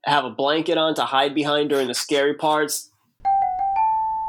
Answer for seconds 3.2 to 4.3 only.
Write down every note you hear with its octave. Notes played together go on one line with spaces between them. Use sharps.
G5
F#5
G5
A5